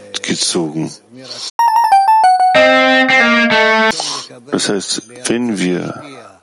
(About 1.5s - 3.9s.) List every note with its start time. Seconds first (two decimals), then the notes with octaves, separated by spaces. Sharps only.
1.59 A#5
1.68 A5
1.76 A#5
1.84 A5
1.92 G5
2.08 A5
2.24 F#5
2.40 F#5
2.55 C4 D#5
3.10 C4
3.20 A#3
3.51 A3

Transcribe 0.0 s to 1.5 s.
gezogen.